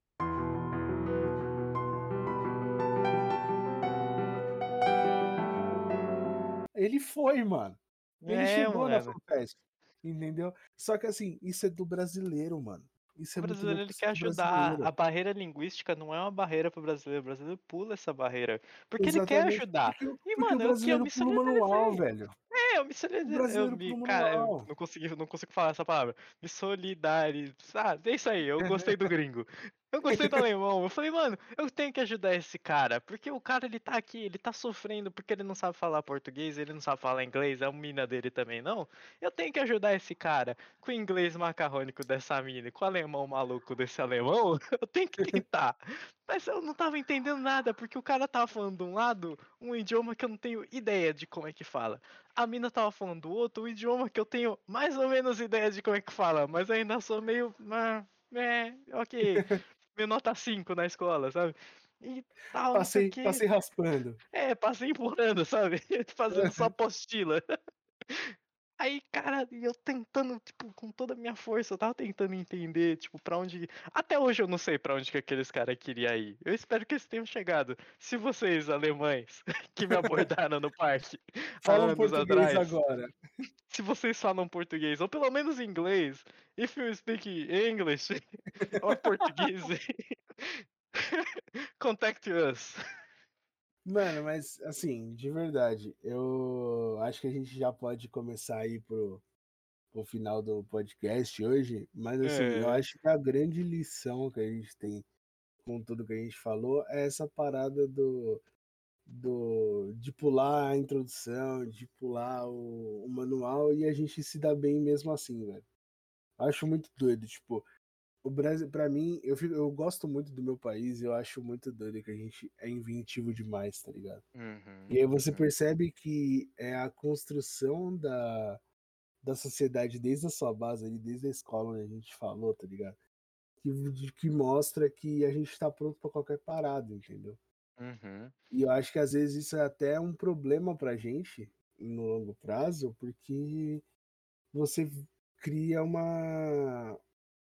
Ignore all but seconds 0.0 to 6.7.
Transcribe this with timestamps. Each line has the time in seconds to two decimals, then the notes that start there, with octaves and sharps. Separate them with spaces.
0.20 E2 C6
0.38 B2
0.54 E2
0.72 E2
0.89 F#3
1.06 B3
1.23 B2
1.41 B2
1.58 B2
1.75 B3 C6
1.93 B2
2.11 G3
2.27 B2 B5
2.45 B2
2.62 B3
2.79 B2 A5
2.96 G3
3.05 G5
3.13 G3
3.30 B2 A5
3.49 G3
3.66 C4
3.83 B2 F#5
4.00 B2
4.18 G3
4.34 B3
4.51 B3
4.61 F#5
4.69 B3
4.82 F#5
4.86 G3 G5
5.04 G3
5.21 G3
5.38 A3
5.56 G2
5.73 F#3
5.90 F#3 E5
6.07 C4
6.24 A3